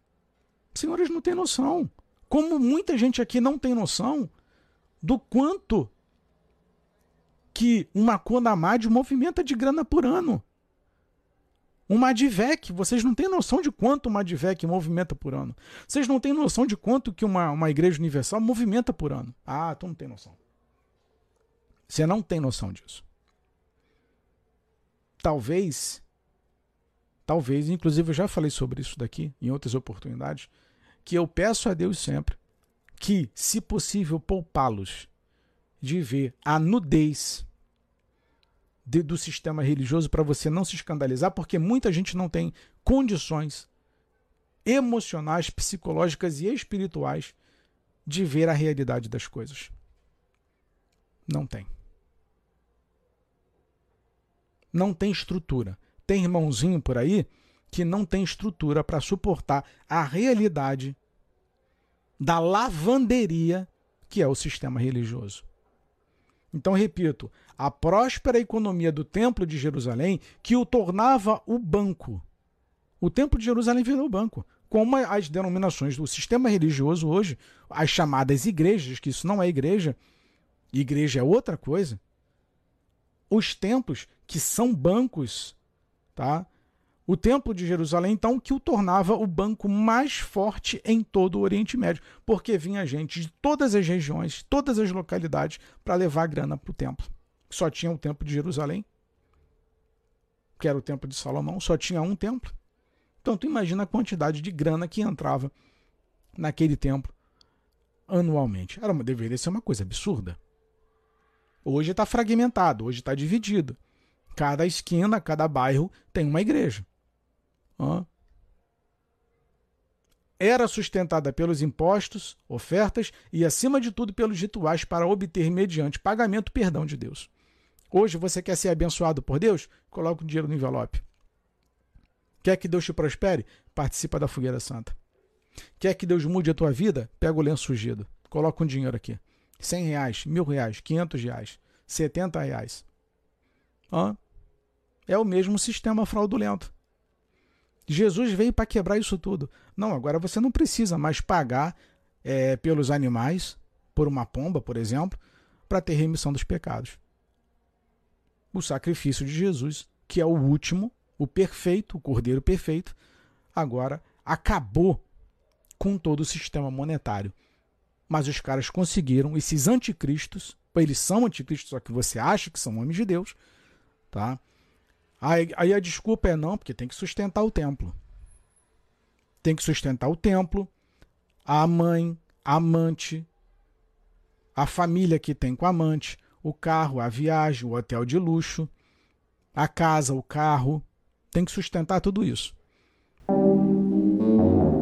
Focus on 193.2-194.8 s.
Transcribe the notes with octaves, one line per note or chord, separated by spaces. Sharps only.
G#1 G3
G#2
A2
G#1 F#2
D#2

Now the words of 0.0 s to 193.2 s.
Senhores não têm noção. Como muita gente aqui não tem noção do quanto que uma Conamad movimenta de grana por ano. Uma Advec, vocês não têm noção de quanto uma Advec movimenta por ano. Vocês não têm noção de quanto que uma, uma igreja universal movimenta por ano. Ah, tu não tem noção. Você não tem noção disso. Talvez, talvez, inclusive eu já falei sobre isso daqui em outras oportunidades, que eu peço a Deus sempre que, se possível, poupá-los de ver a nudez de, do sistema religioso para você não se escandalizar, porque muita gente não tem condições emocionais, psicológicas e espirituais de ver a realidade das coisas. Não tem não tem estrutura. Tem irmãozinho por aí que não tem estrutura para suportar a realidade da lavanderia que é o sistema religioso. Então, repito, a próspera economia do Templo de Jerusalém que o tornava o banco. O Templo de Jerusalém virou banco. Como as denominações do sistema religioso hoje, as chamadas igrejas, que isso não é igreja, igreja é outra coisa, os templos, que são bancos, tá? O Templo de Jerusalém, então, que o tornava o banco mais forte em todo o Oriente Médio, porque vinha gente de todas as regiões, todas as localidades, para levar grana para o templo. Só tinha o Templo de Jerusalém, que era o Templo de Salomão, só tinha um templo. Então, tu imagina a quantidade de grana que entrava naquele templo anualmente. Era uma, deveria ser uma coisa absurda. Hoje está fragmentado, hoje está dividido. Cada esquina, cada bairro tem uma igreja. Era sustentada pelos impostos, ofertas e, acima de tudo, pelos rituais para obter, mediante pagamento, perdão de Deus. Hoje você quer ser abençoado por Deus? Coloca o dinheiro no envelope. Quer que Deus te prospere? Participa da fogueira santa. Quer que Deus mude a tua vida? Pega o lenço ungido. Coloca um dinheiro aqui. 100 reais, mil reais, 500 reais, 70 reais. Hã? É o mesmo sistema fraudulento. Jesus veio para quebrar isso tudo. Não, agora você não precisa mais pagar é, pelos animais, por uma pomba, por exemplo, para ter remissão dos pecados. O sacrifício de Jesus, que é o último, o perfeito, o cordeiro perfeito, agora acabou com todo o sistema monetário. Mas os caras conseguiram, esses anticristos, eles são anticristos, só que você acha que são homens de Deus, tá? Aí, aí a desculpa é não, porque tem que sustentar o templo. Tem que sustentar o templo, a mãe, a amante, a família que tem com a amante, o carro, a viagem, o hotel de luxo, a casa, o carro. Tem que sustentar tudo isso.